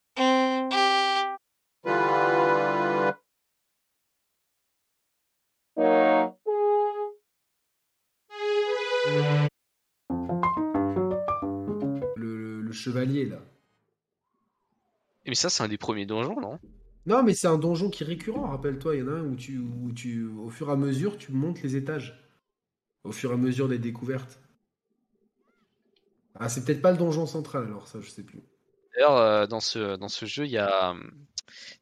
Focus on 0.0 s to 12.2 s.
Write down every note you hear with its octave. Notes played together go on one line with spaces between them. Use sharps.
C4
G4
D3 E3 G3 F4 B4
F#3 A#3 D#4 A#4 C#5
G#4
G#4
B4
D3
F2
F3
C6
D#4
G2
F#3
D5
D6
G2
G#3
C#3
B4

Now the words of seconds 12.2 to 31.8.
le, le- le chevalier là. Mais ça, c'est un des premiers donjons, non? Non, mais c'est un donjon qui est récurrent. Rappelle-toi, il y en a un où tu, où tu, au fur et à mesure, tu montes les étages, au fur et à mesure des découvertes. Ah, c'est peut-être pas le donjon central alors, ça, je sais plus. D'ailleurs, euh, dans ce dans ce jeu, il y a euh,